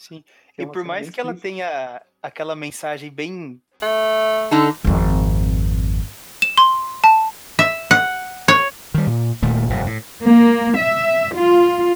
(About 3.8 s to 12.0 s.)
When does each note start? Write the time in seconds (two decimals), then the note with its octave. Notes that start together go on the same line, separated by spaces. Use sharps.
3.82 A3
4.51 D3 D#4 A4
4.84 G#1 F2
6.42 E7
6.58 C6
7.04 A5
7.59 E5
7.91 F#5
8.48 C#5
8.94 D#3 G3
9.07 A#2
9.42 D#1 A#2 D#3 A3
9.69 F1 G2 A#2
9.86 A2
10.24 A#3
10.78 E5
11.36 F4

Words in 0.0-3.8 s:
Sim. E por mais que ela tenha aquela mensagem bem